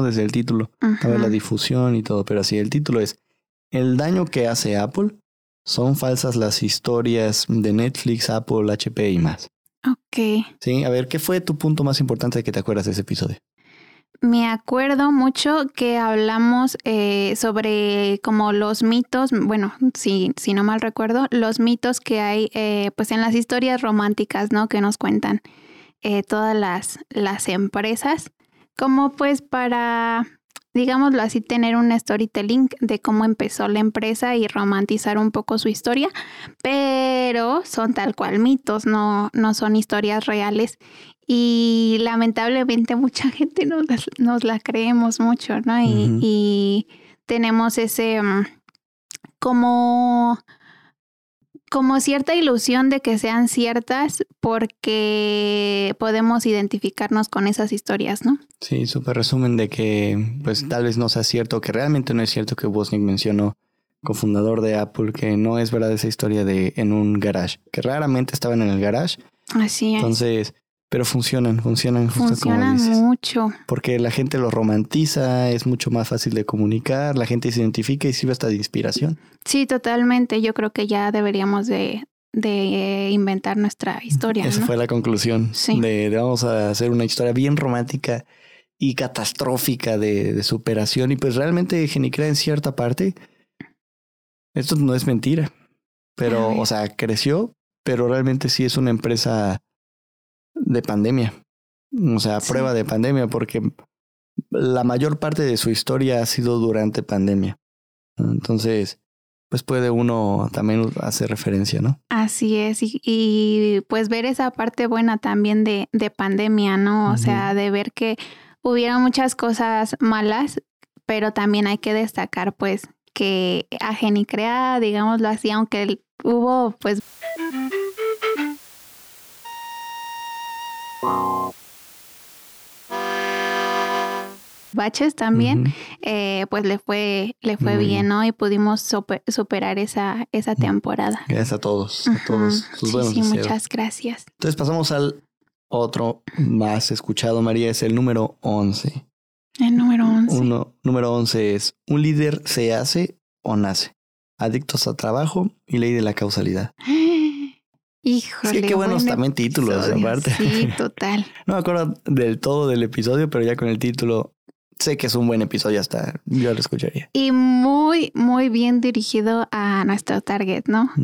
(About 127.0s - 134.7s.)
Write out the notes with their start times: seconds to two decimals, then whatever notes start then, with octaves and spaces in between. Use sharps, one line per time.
127.22 E5
127.37 E4
127.51 C4
127.71 G4
127.97 A4
128.22 A4
128.37 D4
129.45 A#5
131.03 F#2 B2 C6
132.92 G3 B3 F4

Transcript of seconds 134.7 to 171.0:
baches también, eh, pues le fue, le fue bien, ¿no? Y pudimos superar esa, esa temporada. Gracias a todos, a todos sus sí, sí, muchas gracias. Entonces pasamos al otro más escuchado, María, es el número 11. El número 11. Uno, número 11 es, un líder se hace o nace. Adictos al trabajo y ley de la causalidad. Híjole. Sí, qué buenos también títulos, aparte. Sí, total. no me acuerdo del todo del episodio, pero ya con el título sé que es un buen episodio, hasta yo lo escucharía. Y muy, muy bien dirigido a nuestro target, ¿no?